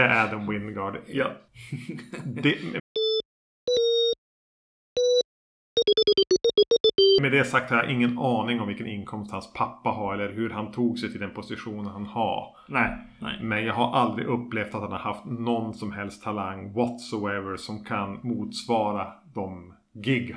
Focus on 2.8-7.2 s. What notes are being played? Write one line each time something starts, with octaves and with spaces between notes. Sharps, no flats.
A4
B4
A#4
B4
A#4
G#4
A4
G#4
G4
F#4
A#4
G#4
A#4
A4
G4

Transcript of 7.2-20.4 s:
med det sagt har jag ingen aning om vilken inkomst hans pappa har. Eller hur han tog sig till den positionen han har. Nej, nej. Men jag har aldrig upplevt att han har haft någon som helst talang whatsoever som kan motsvara de gig